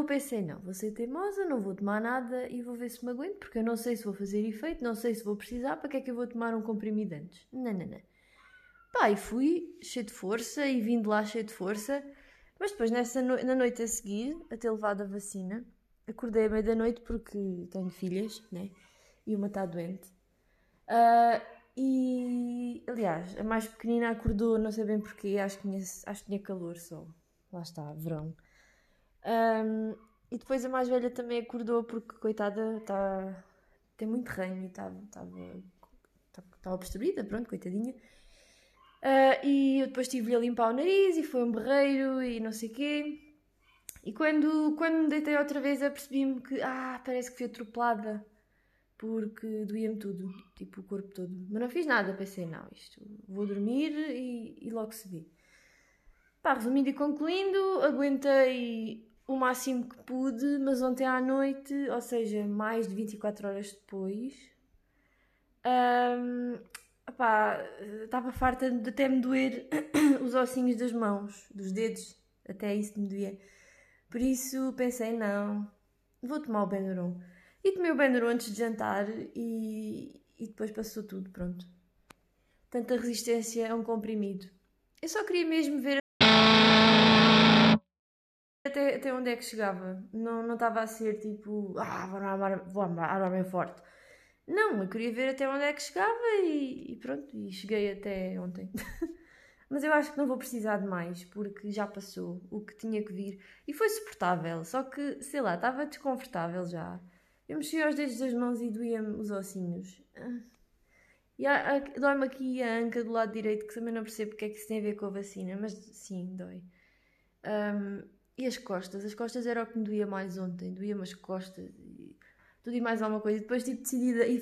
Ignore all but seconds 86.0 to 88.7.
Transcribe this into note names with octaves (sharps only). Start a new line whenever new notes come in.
E2 A3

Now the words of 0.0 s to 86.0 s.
pensei: não, vou ser teimosa, não vou tomar nada e vou ver se me aguento, porque eu não sei se vou fazer efeito, não sei se vou precisar, para que é que eu vou tomar um comprimido antes? Não, não, não. Pá, e fui cheio de força e vim de lá cheio de força, mas depois nessa no na noite a seguir, a ter levado a vacina, acordei à meia da noite porque tenho filhas, né? E uma está doente. Uh, e, aliás, a mais pequenina acordou, não sei bem porquê, acho que tinha, acho que tinha calor só. Lá está, verão. Um, e depois a mais velha também acordou porque, coitada, tá, tem muito ranho e estava tá, obstruída, pronto, coitadinha. Uh, e eu depois estive-lhe a limpar o nariz e foi um berreiro e não sei o quê. E quando, quando me deitei outra vez, apercebi-me que, ah, parece que fui atropelada porque doía-me tudo, tipo o corpo todo. Mas não fiz nada, pensei, não, isto, vou dormir e, e logo se vê. Pá, resumindo e concluindo, aguentei o máximo que pude, mas ontem à noite, ou seja, mais de 24 horas depois, hum, estava farta de até me doer os ossinhos das mãos, dos dedos, até isso me doía. Por isso pensei, não, vou tomar o Benuron. E tomei o Benuron antes de jantar e, e depois passou tudo, pronto. Tanta resistência a um comprimido. Eu só queria mesmo ver